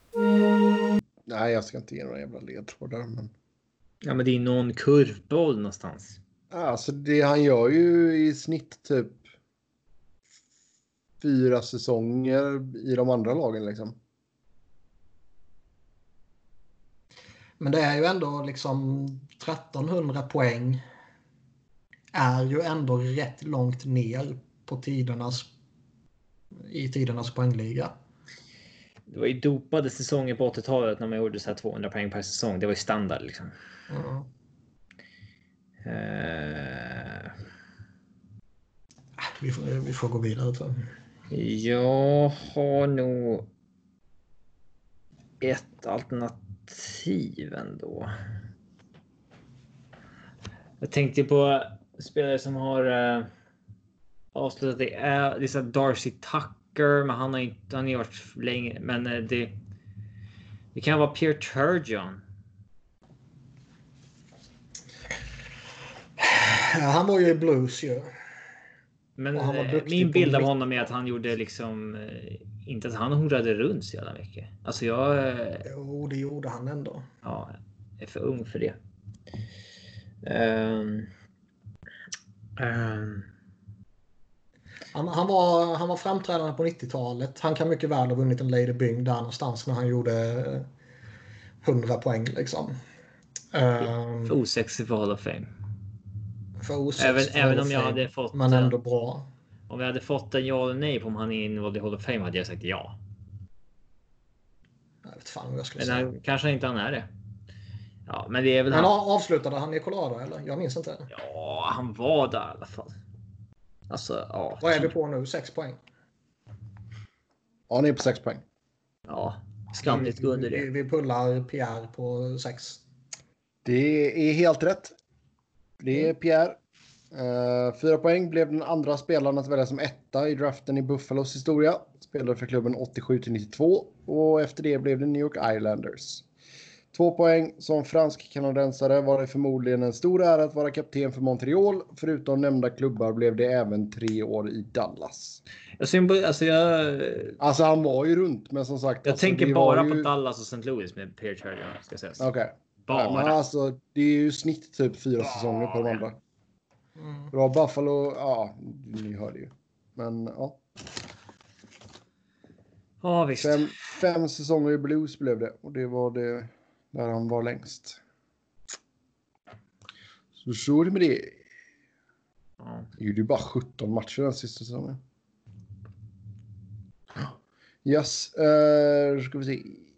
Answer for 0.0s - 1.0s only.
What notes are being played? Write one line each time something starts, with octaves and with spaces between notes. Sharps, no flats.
G#3 A#4 A#5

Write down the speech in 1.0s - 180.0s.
nej, jag ska inte ge några jävla ledtrådar. Men... Ja, men det är någon kurvboll någonstans. Alltså, det han gör ju i snitt typ fyra säsonger i de andra lagen liksom. Men det är ju ändå liksom 1300 poäng. Är ju ändå rätt långt ner på tidernas i tidernas poängliga. Det var ju dopade säsonger på 80-talet när man gjorde så här 200 poäng per säsong. Det var ju standard liksom. Ja. Eh, Vi, får, vi får gå vidare tror jag. jag har nog ett alternativ ändå. Jag tänkte på spelare som har uh, avslutat. Det är, det är Darcy Tucker, men han har inte han har ju varit länge. Men eh, det. Det kan vara Pierre Turgeon. Ja, Han var ju i Blues ju. Men han var eh, min bild av honom är att han gjorde liksom eh, inte att han horade runt så jävla mycket. Alltså jag. eh, Jo, det gjorde han ändå. Ja, jag är för ung för det. Ehm. Ehm. Han, han, var, han var framträdande på 90-talet. Han kan mycket väl ha vunnit en Lady Byng där någonstans när han gjorde eh, 100 poäng liksom. Um, för osexig för Hall of Fame. för osex Även, även om jag hade fått. Men eh, ändå bra. Om jag hade fått en ja eller nej på om han är invald i Hall of Fame hade jag sagt ja. Jag vet fan vad jag skulle Men säga. han, kanske inte han är det. Ja, men det är väl Men han. a- avslutade han i Colorado eller? Jag minns inte. Ja, han var där i alla fall. Alltså, ja. Vad är vi på nu? 6 poäng? Ja, han är på 6 poäng. Ja, skamligt gå under Vi, det. vi pullar Pierre på 6. Det är helt rätt. Det Mm. är Pierre. Uh, fyra poäng blev den andra spelaren att välja som etta i draften i Buffalos historia. Spelade för klubben 87 till 92 och efter det blev det New York Islanders. Två poäng. Som fransk-kanadensare var det förmodligen en stor ära att vara kapten för Montreal. Förutom nämnda klubbar blev det även tre år i Dallas. Jag, symbol, alltså jag, Alltså han var ju runt, men som sagt. jag alltså, tänker bara var på ju... Dallas och St. Louis med Pierre. Ska sägas. Okej. Bara. Ja, men alltså, det är ju snitt typ fyra säsonger på de andra. Mm. Bra Buffalo, ja, ni hörde ju. Men ja. Ja, visst. Fem, fem säsonger i Blues blev det och det var det där han var längst. Så så är det med det. Han gjorde ju bara 17 matcher den sista säsongen. Yes, uh, ska vi se.